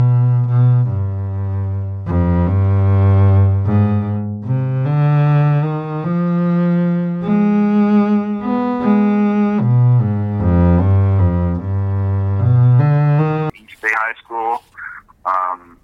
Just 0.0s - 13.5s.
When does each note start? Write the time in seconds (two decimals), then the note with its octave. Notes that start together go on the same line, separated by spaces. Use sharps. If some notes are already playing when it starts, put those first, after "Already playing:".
Already playing: B2
0.48 B2
0.88 G2
2.07 F2
2.46 G2
3.65 G#2
4.45 C3
4.85 D3
5.64 D#3
6.04 F3
7.23 G#3
8.42 B3
8.81 G#3
9.61 B2
10.01 G#2
10.40 F2
10.80 G2
11.20 F2
11.59 G2
12.39 B2
12.79 D3
13.18 D#3